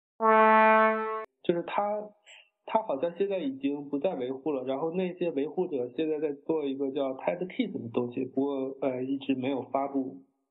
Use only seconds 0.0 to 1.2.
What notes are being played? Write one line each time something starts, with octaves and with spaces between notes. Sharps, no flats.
A3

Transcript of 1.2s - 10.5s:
就是它 它好像现在已经不再维护了，然后那些维护者现在在做一个叫 TEDKit 的东西，不过呃一直没有发布。